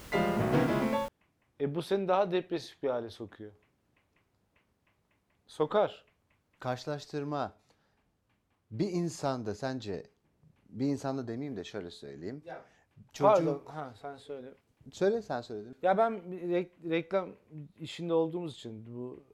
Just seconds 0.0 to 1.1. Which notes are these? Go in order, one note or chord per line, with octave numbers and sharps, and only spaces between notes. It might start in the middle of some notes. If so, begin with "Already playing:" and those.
E1 F3 G3 G#3 F5 B6
B1 B2 D#3 A3
C3 D#3 E3 A#3 B3 C#4
C#3 G#3 C#4 E4 F4
A3 C4
C#5 A5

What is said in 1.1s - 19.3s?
E bu seni daha depresif bir hale sokuyor. Sokar. Karşılaştırma bir insanda sence bir insanda demeyeyim de şöyle söyleyeyim. Çocuk Pardon. Ha, sen söyle. söyle sen söyledin. Ya ben reklam işinde olduğumuz için bu